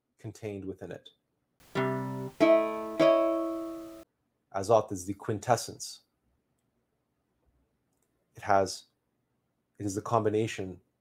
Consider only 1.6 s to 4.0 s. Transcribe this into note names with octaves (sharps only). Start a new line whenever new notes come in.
C3 G3
A3 E4 D#5
E4 C#5 D#5